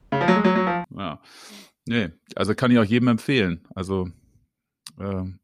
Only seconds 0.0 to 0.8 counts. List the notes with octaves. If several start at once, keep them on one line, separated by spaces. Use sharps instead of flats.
C#3
F3
F#3
G#3
F#3
F#3
F3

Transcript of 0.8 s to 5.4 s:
Ja. Nee, also kann ich auch jedem empfehlen. Also, äh,